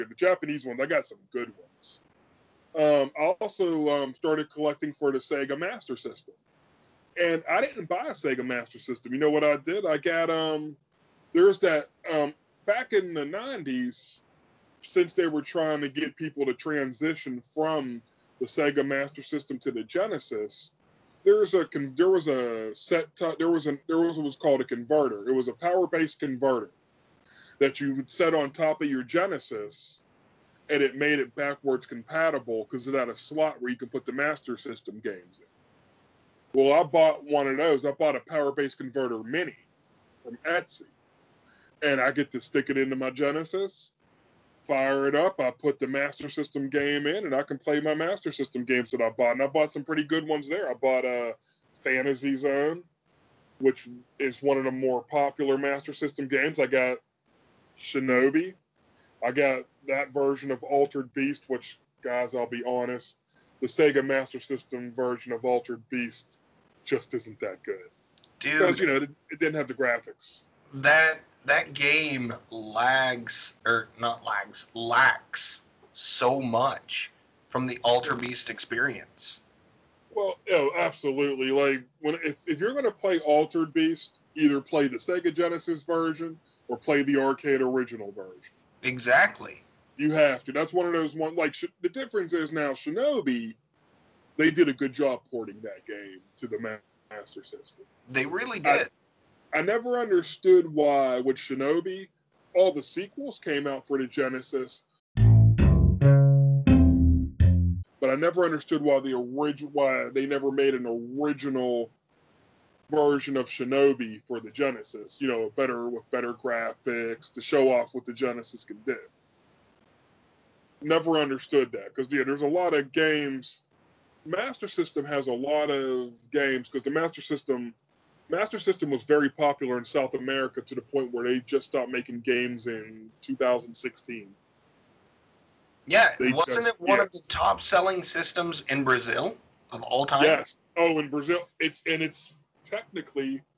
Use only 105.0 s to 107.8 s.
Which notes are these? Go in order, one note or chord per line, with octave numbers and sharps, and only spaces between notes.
A1
F1 C#2 F#2
C#3
D#1 E2 C4
F2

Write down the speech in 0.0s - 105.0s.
The Japanese ones, I got some good ones. Um, I also um, started collecting for the Sega Master System, and I didn't buy a Sega Master System. You know what I did? I got um, there's that um, back in the '90s, since they were trying to get people to transition from the Sega Master System to the Genesis. There's a there was a set there was a there was what was called a converter. It was a power based converter that you would set on top of your Genesis and it made it backwards compatible because it had a slot where you can put the Master System games in. Well, I bought one of those. I bought a Power Base Converter Mini from Etsy, and I get to stick it into my Genesis, fire it up. I put the Master System game in, and I can play my Master System games that I bought. And I bought some pretty good ones there. I bought a uh, Fantasy Zone, which is one of the more popular Master System games. I got Shinobi. I got that version of Altered Beast, which, guys, I'll be honest, the Sega Master System version of Altered Beast just isn't that good. Dude, Because, you know, it, it didn't have the graphics. that that game lags or not lags lacks so much from the Altered Beast experience. Well, oh, absolutely. Like when if, if you're going to play Altered Beast, either play the Sega Genesis version or play the arcade original version. Exactly. You have to. That's one of those one. Like sh- the difference is now Shinobi, they did a good job porting that game to the Master System. They really did. I never understood why with Shinobi, all the sequels came out for the Genesis,